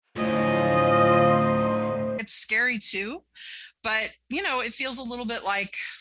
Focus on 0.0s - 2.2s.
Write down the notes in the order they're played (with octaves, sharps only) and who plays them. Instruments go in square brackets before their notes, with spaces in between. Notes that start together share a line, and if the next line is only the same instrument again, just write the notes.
[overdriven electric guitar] D2 A2 [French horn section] F3 C#4 F4 [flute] C5 [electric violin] D#5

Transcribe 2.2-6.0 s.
It's scary too, but you know, it feels a little bit like